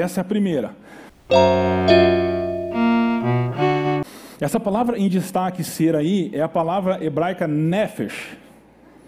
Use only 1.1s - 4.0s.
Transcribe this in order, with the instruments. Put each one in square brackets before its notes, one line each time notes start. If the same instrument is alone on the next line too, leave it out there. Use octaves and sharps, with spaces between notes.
[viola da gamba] F#2 [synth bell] C5 E5 A#5
[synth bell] F4 D#5 E5
[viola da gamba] A#3
B2
D3 F#4